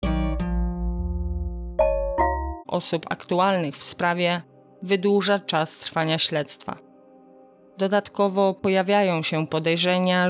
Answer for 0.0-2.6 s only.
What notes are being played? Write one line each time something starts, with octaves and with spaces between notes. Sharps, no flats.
A#1 D#3 F#3 C#5 D5
A1 F3
D#2
G1 C#5 D#5 A5
C#2 E4 F#4 F5